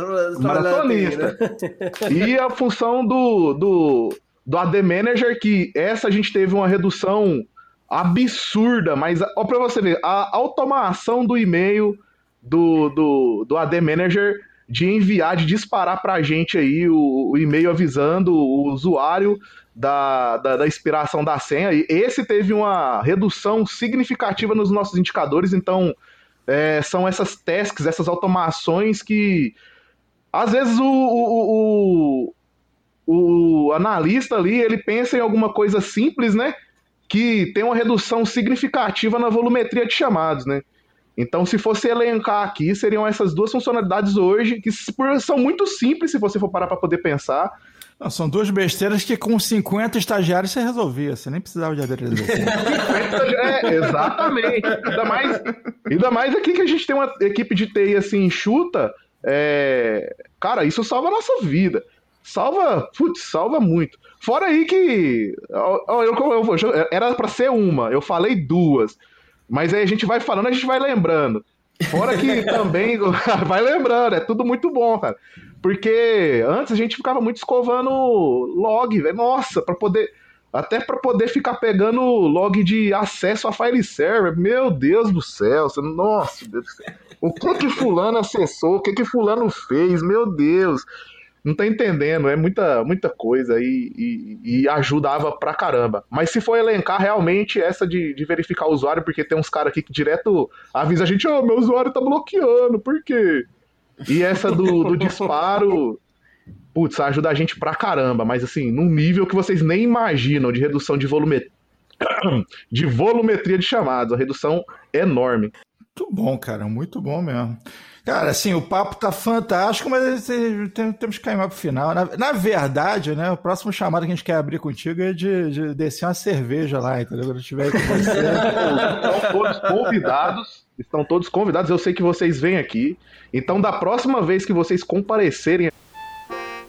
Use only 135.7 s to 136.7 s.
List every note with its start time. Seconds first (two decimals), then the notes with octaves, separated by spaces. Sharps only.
135.95 A5
136.30 A#3 F4 G4 C5 G5